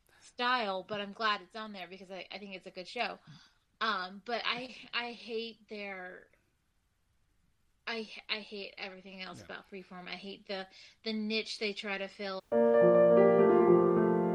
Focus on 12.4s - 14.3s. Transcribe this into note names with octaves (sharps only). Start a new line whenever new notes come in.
A#3 D5
D5
F3
D5
A#3
G4
A3 G4
F4
G4
F3
A3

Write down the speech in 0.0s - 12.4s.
style. But I'm glad it's on there because I, I think it's a good show. Um, but I I hate their. I I hate everything else Yeah. about freeform. I hate the the niche they try to fill.